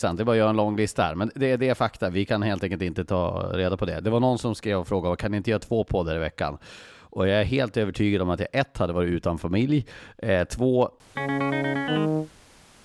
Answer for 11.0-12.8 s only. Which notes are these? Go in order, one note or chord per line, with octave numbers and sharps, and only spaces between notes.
C#3 C#4
C#4
C#4
D#4
D#4
C#4
D#3 B3
G#3